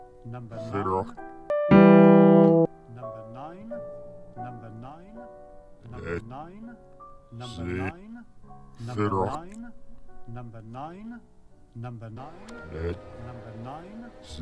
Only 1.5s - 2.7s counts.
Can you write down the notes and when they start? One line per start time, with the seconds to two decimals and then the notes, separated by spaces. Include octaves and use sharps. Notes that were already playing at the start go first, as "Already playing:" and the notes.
Already playing: D5
1.71 E3 G3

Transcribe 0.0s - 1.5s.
Number nine.